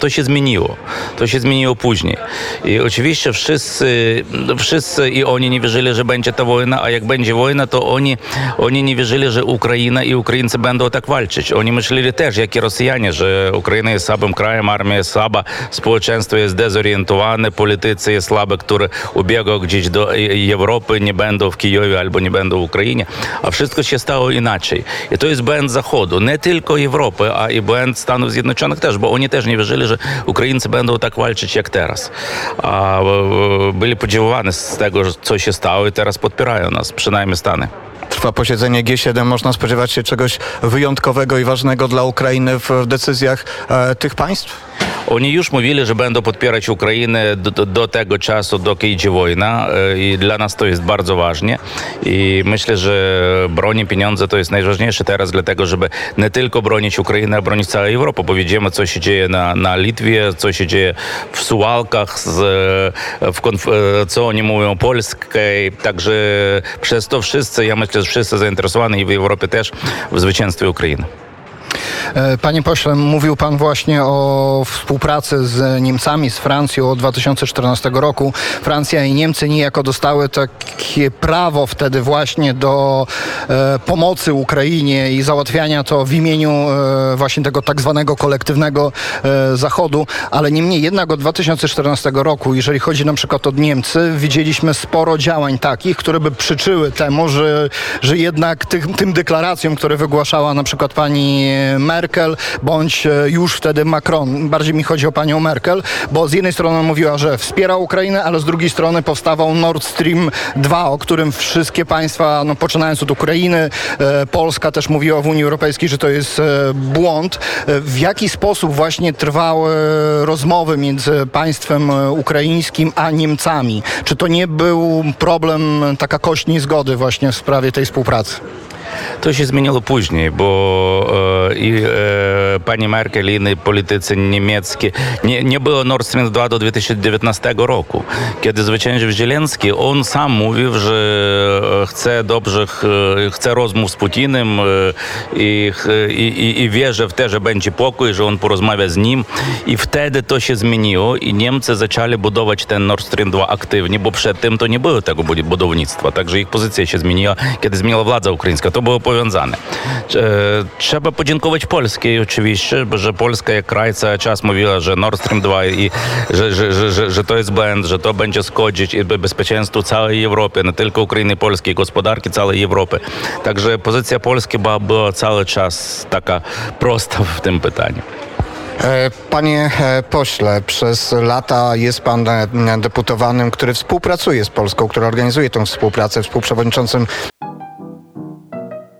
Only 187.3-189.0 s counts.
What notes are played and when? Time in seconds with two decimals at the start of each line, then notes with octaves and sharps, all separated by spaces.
187.41 D#2 D#3 G3 B3 G#5
187.60 G5
187.78 G2 E3 G3 B3
188.15 D#2 D#3 F#3
188.52 B2 F#3 A#3 E5
188.71 D#5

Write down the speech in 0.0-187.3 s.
To się zmieniło. To się zmieniło później. I oczywiście wszyscy, wszyscy i oni nie wierzyli, że będzie ta wojna, a jak będzie wojna, to oni, oni nie wierzyli, że Ukraina i Ukraińcy będą tak walczyć. Oni myśleli też, jak i Rosjanie, że Ukraina jest słabym krajem, armia jest słaba, społeczeństwo jest dezorientowane, politycy jest słabe, które ubiegą gdzieś do Europy, nie będą w Kijowie albo nie będą w Ukrainie, a wszystko się stało inaczej. I to jest błęd Zachodu, nie tylko Europy, a i błęd Stanów Zjednoczonych też, bo oni też nie wierzyli, że Ukraińcy będą tak walczyć jak teraz. A e, byli podziałowani z tego, co się stało i teraz podpierają nas, przynajmniej Stany. Trwa posiedzenie G7. Można spodziewać się czegoś wyjątkowego i ważnego dla Ukrainy w decyzjach e, tych państw? Oni już mówili, że będą podpierać Ukrainę do, do, do tego czasu, doki idzie wojna e, i dla nas to jest bardzo ważne i myślę, że broń i pieniądze to jest najważniejsze teraz, dlatego żeby nie tylko bronić Ukrainę, a bronić całą Europę, bo widzimy, co się dzieje na, na Litwie, co się dzieje w Suwałkach, z, w konf- e, co oni mówią polskiej, także przez to wszyscy, ja myślę, że wszyscy zainteresowani i w Europie też w zwycięstwie Ukrainy. E, Panie pośle, mówił pan właśnie o współpracy z Niemcami, z Francją od 2014 roku. Francja i Niemcy niejako dostały takie prawo wtedy właśnie do e, pomocy Ukrainie i załatwiania to w imieniu e, właśnie tego tak zwanego kolektywnego Zachodu, ale niemniej jednak od 2014 roku, jeżeli chodzi na przykład o Niemcy, widzieliśmy sporo działań takich, które by przyczyły temu, że, że jednak tych, tym deklaracjom, które wygłaszała na przykład pani Merkel, bądź e, już wtedy Macron, bardziej mi chodzi o panią Merkel, bo z jednej strony mówiła, że wspiera Ukrainę, ale z drugiej strony powstawał Nord Stream 2, o którym wszystkie państwa, no, poczynając od Ukrainy, e, Polska też mówiła w Unii Europejskiej, że to jest e, błąd. W jaki sposób właśnie trwały rozmowy między państwem ukraińskim a Niemcami? Czy to nie był problem, taka kość niezgody właśnie w sprawie tej współpracy? To się zmieniło później, bo e, i e, pani Merkel i inni politycy niemieccy nie, nie było Nord Stream 2 do 2019 roku. Kiedy zwyciężył Zielenski, on sam mówił, że e, chce dobrze, ch- chce rozmów z Putinem e, i, i, i, wierzy w to, że będzie pokój, że on porozmawia z nim. I wtedy to się zmieniło i Niemcy zaczęli budować ten Nord Stream 2 aktywnie, bo przed tym to nie było tego bud- budownictwa. Także ich pozycja się zmieniła, kiedy zmieniła władza ukraińska. To E, cały czas mówiła, że Nord Stream 2 i że, że, że, że, że to jest błęd, że to będzie szkodzić i bezpieczeństwu całej Europy, nie tylko Ukrainy, Polski, gospodarki całej Europy. Także pozycja Polski była, była cały czas taka prosta w tym pytaniu. E, Panie e, pośle, przez lata jest pan e, deputowanym, który współpracuje z Polską, który organizuje tę współpracę, współprzewodniczącym